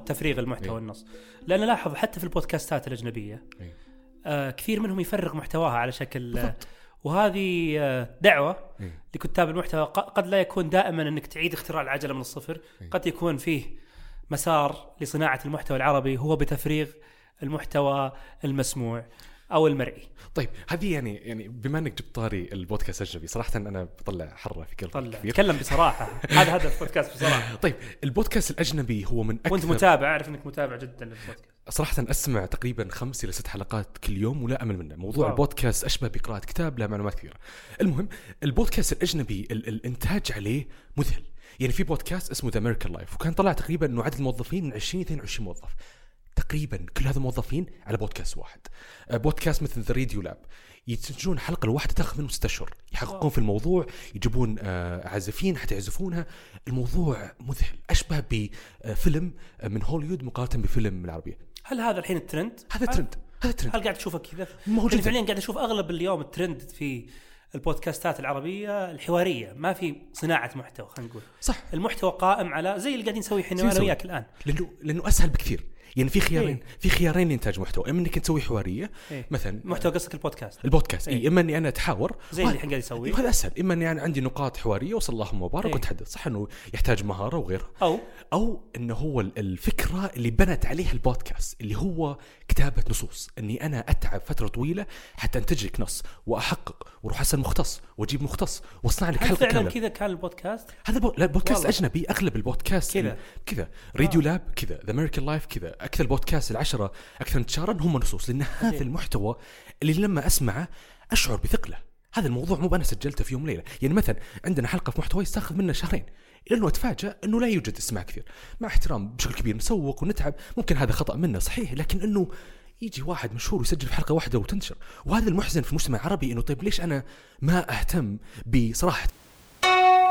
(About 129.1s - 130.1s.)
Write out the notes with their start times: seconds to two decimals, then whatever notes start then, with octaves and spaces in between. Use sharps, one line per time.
129.63 F#4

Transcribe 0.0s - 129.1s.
تفريغ المحتوى النص لأن لاحظ حتى في البودكاستات الأجنبية آه كثير منهم يفرغ محتواها على شكل بالضبط. وهذه آه دعوة إيه. لكتاب المحتوى قد لا يكون دائما إنك تعيد اختراع العجلة من الصفر إيه. قد يكون فيه مسار لصناعة المحتوى العربي هو بتفريغ المحتوى المسموع أو المرئي. طيب هذه يعني يعني بما إنك جبت طاري البودكاست الاجنبي صراحة أنا بطلع حرة في قلبي طلع. تكلم بصراحة. هذا هدف البودكاست بصراحة. طيب البودكاست الأجنبي هو من أكثر وأنت متابع أعرف إنك متابع جدا للبودكاست. صراحة أسمع تقريبا خمس إلى ست حلقات كل يوم ولا أمل منه. موضوع واو. البودكاست أشبه بقراءة كتاب له معلومات كثيرة. المهم البودكاست الأجنبي ال الإنتاج عليه مذهل. يعني في بودكاست اسمه This American Life وكان طلع تقريبا إنه عدد الموظفين من 20 22 موظف. تقريبا كل هذا الموظفين على بودكاست واحد. آه، بودكاست مثل The Radiolab ينتجون حلقة الواحدة تاخذ منهم ستة أشهر. يحققون في الموضوع يجيبون آه، عازفين حتى يعزفونها الموضوع مذهل أشبه بفيلم من هوليوود مقارنة بفيلم العربية. هل هذا الحين الترند؟ هذا ترند. هذا ترند. هل قاعد تشوفه كذا؟ موجود. فعليا قاعد أشوف أغلب اليوم الترند في البودكاستات العربية الحوارية. ما في صناعة محتوى خلينا نقول. صح. المحتوى قائم على زي اللي قاعدين نسويه إحنا أنا وياك الآن. لأنه لأنه أسهل بكثير. يعني في خيارين إيه؟ في خيارين لإنتاج محتوى إما إنك تسوي حوارية إيه؟ مثلا محتوى قصدك البودكاست. البودكاست اي إيه؟ إما إني أنا أتحاور زي اللي إحنا قاعد نسويه هذا أسهل إما إني أنا عندي نقاط حوارية وصل اللهم مبارك إيه؟ وتحدث صح إنه يحتاج مهارة وغيرها. أو. أو إنه هو الفكرة اللي بنت عليها البودكاست اللي هو كتابة نصوص إني أنا أتعب فترة طويلة حتى انتج لك نص وأحقق وأروح أسأل مختص وأجيب مختص وأصنع لك حلقة فعلا كذا كان البودكاست؟ هذا البودكاست أجنبي أغلب البودكاست كذا. كذا. Radiolab كذا. This American Life كذا. أكثر البودكاست العشرة أكثر انتشارا هم نصوص لأن هذا. المحتوى اللي لما أسمعه أشعر بثقله. هذا الموضوع مو أنا سجلته في يوم وليله يعني مثلا عندنا حلقة في محتوى تستاخذ منا شهرين إلى أنه أتفاجأ أنه لا يوجد استماع كثير. مع احترام بشكل كبير نسوق ونتعب. ممكن هذا خطأ منا صحيح لكن أنه يجي واحد مشهور ويسجل في حلقة واحدة وتنتشر. وهذا المحزن في المجتمع العربي أنه طيب ليش أنا ما أهتم بصراحة